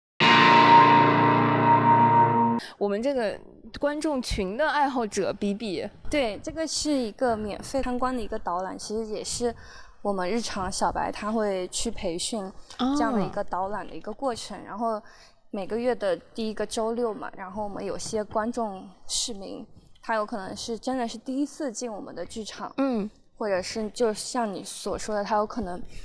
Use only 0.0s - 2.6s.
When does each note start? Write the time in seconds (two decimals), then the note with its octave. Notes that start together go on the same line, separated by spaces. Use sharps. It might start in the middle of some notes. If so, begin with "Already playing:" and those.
0.22 A#2 D3